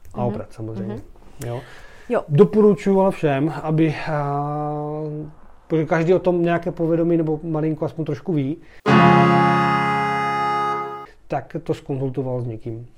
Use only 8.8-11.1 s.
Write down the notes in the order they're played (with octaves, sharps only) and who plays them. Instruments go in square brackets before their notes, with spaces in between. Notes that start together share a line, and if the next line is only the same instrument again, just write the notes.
[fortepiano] F2 C#3 G#3 [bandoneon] G#4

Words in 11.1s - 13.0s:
tak to skonzultoval s někým.